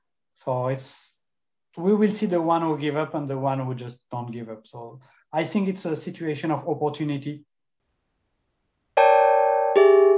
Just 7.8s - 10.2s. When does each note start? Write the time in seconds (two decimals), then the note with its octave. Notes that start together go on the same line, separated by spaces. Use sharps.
8.97 A#4 C#5 D5 G5 A5
9.76 G4 G#4 E5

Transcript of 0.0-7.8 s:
So it's we will see the one who give up and the one who just don't give up. So I think it's a situation of opportunity